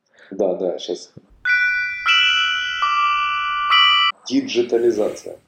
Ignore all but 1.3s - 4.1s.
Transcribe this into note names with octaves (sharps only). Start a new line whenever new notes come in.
F#6 B6 D7
E6 F6 B6 D7 E7 F#7
D6
C#6 D#6 E6 B6 D7 F#7